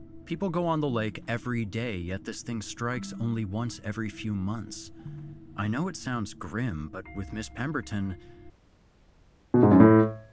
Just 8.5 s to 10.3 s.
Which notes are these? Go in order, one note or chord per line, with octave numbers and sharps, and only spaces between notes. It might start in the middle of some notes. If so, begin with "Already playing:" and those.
B2
G#2
F#2
A2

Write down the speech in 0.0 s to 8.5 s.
People go on the lake every day, yet this thing strikes only once every few months. I know it sounds grim, but with Miss Pemberton,